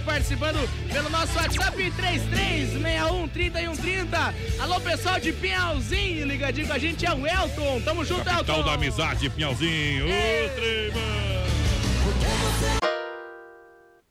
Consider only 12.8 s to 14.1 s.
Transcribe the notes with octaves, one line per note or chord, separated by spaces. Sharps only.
F4 G4 A#4 B4 D#5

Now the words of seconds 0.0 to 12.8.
participando pelo nosso WhatsApp 33613130. Alô, pessoal de Pinhalzinho, ligadinho com a gente, é o Elton. Tamo junto, Capital Elton. da amizade, Pinhalzinho. Ô, trema.